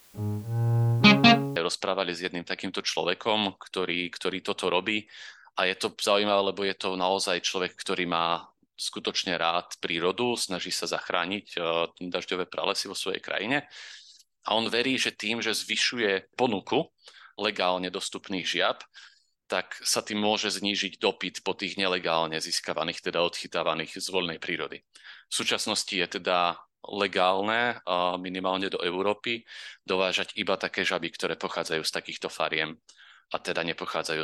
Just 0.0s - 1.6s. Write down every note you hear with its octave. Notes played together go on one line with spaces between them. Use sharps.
G#2
A#2
C#3 G#3
A#3